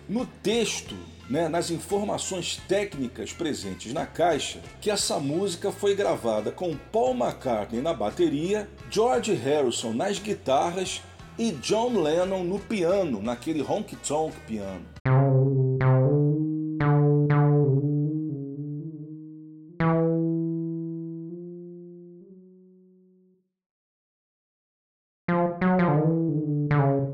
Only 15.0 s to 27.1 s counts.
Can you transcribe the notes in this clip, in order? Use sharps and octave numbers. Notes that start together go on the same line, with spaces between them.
C3
C#3
C3
C#3
C3
C3
D3
D#3
D3
D3
C3
C#3
D3
D#3
C#3
D3
E3
D#3
D3
D#3
F3
E3
F3
G3
F#3
F3
F#3
F3
D3
D#3
E3
D3
D#3
D3
D3
C#3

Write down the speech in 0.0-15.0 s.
No texto né, nas informações técnicas presentes na caixa que essa música foi gravada com Paul McCartney na bateria, George Harrison nas guitarras e John Lennon no piano, naquele honky tonk piano.